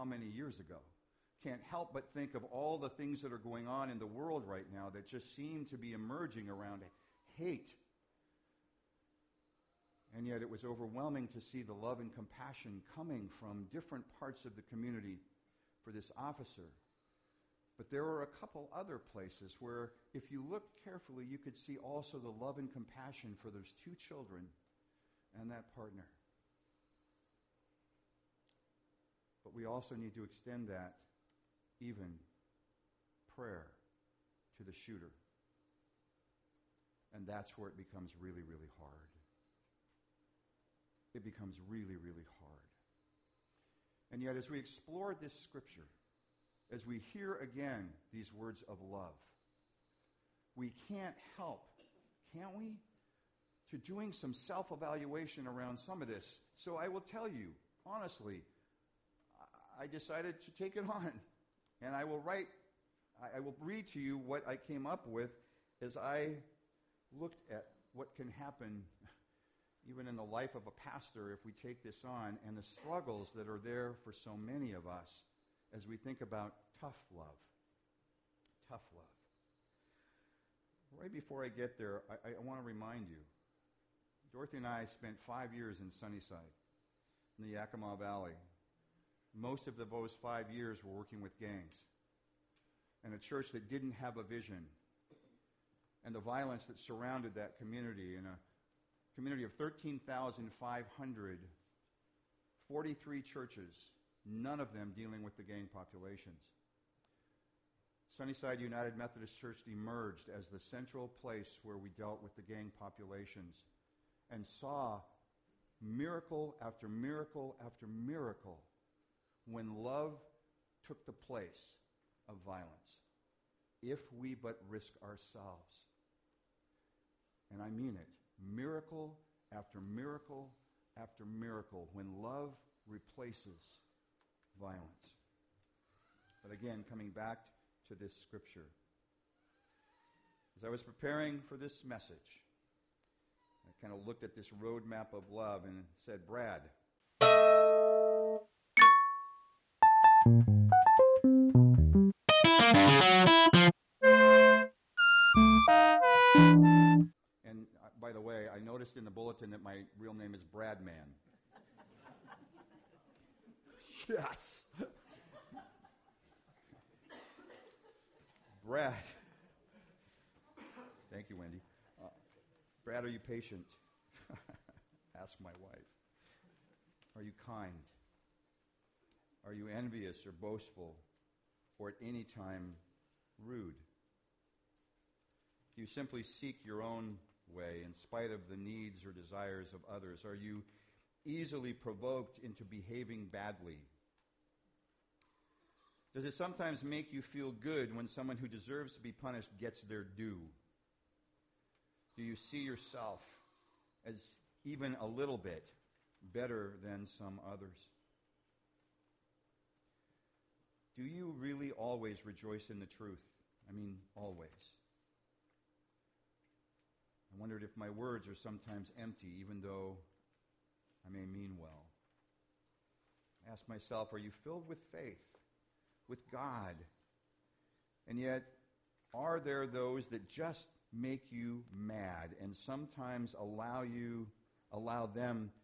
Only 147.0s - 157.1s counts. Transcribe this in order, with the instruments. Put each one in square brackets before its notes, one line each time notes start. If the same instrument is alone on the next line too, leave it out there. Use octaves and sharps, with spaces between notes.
[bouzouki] A3 D#5 E5
[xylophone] C#6 A6 C#7
[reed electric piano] A5
A5
A#2
G#2
F#5
A5
C5
C4
B2
D#2
G3
[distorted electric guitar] D#5
E4
A#3
G2
C#3
F#3
E4
F3
[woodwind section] A3 C5
[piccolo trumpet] F6
[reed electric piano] C2 A3 [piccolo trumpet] D6
[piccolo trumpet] D#4 [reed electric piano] F5
[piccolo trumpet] B4
[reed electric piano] E3 D4
[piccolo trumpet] A5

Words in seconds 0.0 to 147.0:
many years ago? Can't help but think of all the things that are going on in the world right now that just seem to be emerging around hate. And yet it was overwhelming to see the love and compassion coming from different parts of the community for this officer. But there were a couple other places where, if you looked carefully, you could see also the love and compassion for those two children and that partner. But we also need to extend that even prayer to the shooter. And that's where it becomes really, really hard. It becomes really, really hard. And yet, as we explore this scripture, as we hear again these words of love, we can't help, can't we, to doing some self evaluation around some of this. So I will tell you, honestly, I decided to take it on. And I will write, I will read to you what I came up with as I looked at what can happen even in the life of a pastor if we take this on and the struggles that are there for so many of us as we think about tough love. Tough love. Right before I get there, I, I want to remind you Dorothy and I spent five years in Sunnyside, in the Yakima Valley, most of those five years were working with gangs. And a church that didn't have a vision. And the violence that surrounded that community in a community of 13,500, 43 churches, none of them dealing with the gang populations. Sunnyside United Methodist Church emerged as the central place where we dealt with the gang populations and saw miracle after miracle after miracle when love took the place of violence. If we but risk ourselves. And I mean it. Miracle after miracle after miracle when love replaces violence. But again, coming back to this scripture. As I was preparing for this message, I kind of looked at this roadmap of love and said, Brad.